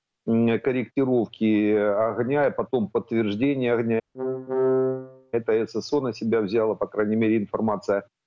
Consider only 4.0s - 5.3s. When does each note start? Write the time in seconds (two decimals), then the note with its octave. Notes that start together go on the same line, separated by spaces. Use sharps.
4.17 C3
4.48 C3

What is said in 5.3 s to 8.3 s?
Это ССО на себя взяло, по крайней мере, информация